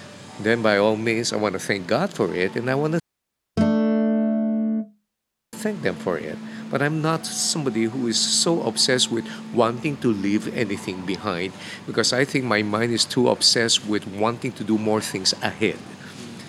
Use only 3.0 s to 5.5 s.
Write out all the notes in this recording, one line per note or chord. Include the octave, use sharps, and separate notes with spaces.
A3 D4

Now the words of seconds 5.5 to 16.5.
thank them for it. But I'm not somebody who is so obsessed with wanting to leave anything behind because I think my mind is too obsessed with wanting to do more things ahead.